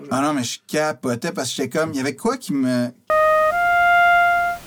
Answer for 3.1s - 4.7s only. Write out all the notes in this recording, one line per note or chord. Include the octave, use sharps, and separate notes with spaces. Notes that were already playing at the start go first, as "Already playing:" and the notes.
Already playing: D#5
F5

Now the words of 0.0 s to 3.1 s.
genre. Ah non, mais je capotais parce que j'étais comme. Il y avait quoi qui me.